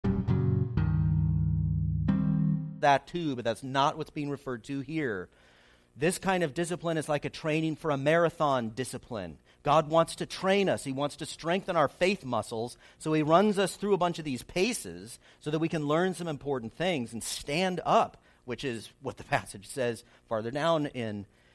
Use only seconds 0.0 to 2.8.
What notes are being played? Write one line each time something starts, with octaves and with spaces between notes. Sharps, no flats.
E1 A#1 F#2 G3
F#2 A#2 C#3 F#3
C#2 G2 D#3
D#3 G3 C4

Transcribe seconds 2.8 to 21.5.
that too, but that's not what's being referred to here. This kind of discipline is like a training for a marathon discipline. God wants to train us. He wants to strengthen our faith muscles. So He runs us through a bunch of these paces so that we can learn some important things and stand up, which is what the passage says farther down in